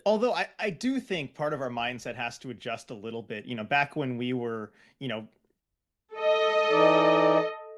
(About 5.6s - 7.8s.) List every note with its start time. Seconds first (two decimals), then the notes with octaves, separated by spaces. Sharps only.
6.15 A4 D#5
6.71 E3 D#4 D5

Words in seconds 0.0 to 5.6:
Although I, I do think part of our mindset has to adjust a little bit. You know, back when we were, you know,